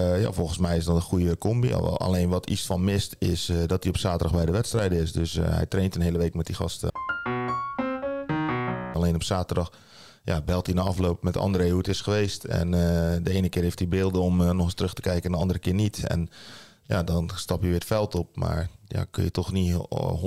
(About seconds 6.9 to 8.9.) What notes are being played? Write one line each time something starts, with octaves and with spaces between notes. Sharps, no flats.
C6
F6
B2
C#6
C4
C#4
D#3
B2
B1